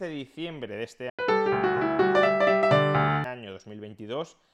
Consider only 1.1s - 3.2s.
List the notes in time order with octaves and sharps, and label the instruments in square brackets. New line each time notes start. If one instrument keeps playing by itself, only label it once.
[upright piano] B4
G3 A4
G4
D2
F#4
D2
E4
G3 F#4
D5
G3 E5
D5
G3 E5
E5
D3 D5
D2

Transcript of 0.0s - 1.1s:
de diciembre de este